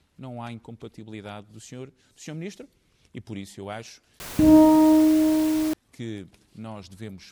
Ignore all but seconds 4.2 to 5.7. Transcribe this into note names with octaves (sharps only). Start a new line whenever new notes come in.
D#4